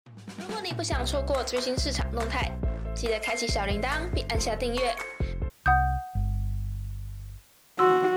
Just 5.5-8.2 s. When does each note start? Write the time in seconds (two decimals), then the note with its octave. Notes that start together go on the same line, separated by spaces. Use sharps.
5.66 C2 F#5 D#6 G6
6.15 G1
7.79 F#4 C6 E6